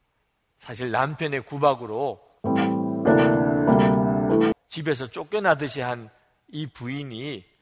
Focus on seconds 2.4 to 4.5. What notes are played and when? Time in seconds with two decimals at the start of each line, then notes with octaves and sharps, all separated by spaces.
2.44 A2 E3 G3 C4
3.05 D2 C3 E3 A#3 D4
3.67 D2 C3 G3 A#3
4.30 E3 A3